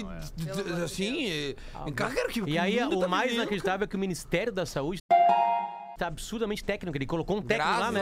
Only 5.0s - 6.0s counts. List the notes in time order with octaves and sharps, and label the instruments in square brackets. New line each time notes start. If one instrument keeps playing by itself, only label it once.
[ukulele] F5 G5
G#5 A#5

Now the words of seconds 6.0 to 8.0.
está absurdamente técnico. Ele colocou um técnico Graças lá, né?